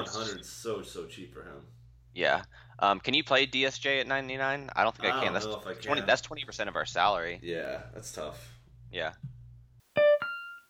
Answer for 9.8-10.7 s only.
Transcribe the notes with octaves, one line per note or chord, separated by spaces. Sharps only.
D5
F6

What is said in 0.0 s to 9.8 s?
6100 so so cheap for him. Yeah. Um, can you play DSJ at 99? I don't think I, I can. That's I 20. can. That's 20 percent of our salary. Yeah, that's tough. Yeah.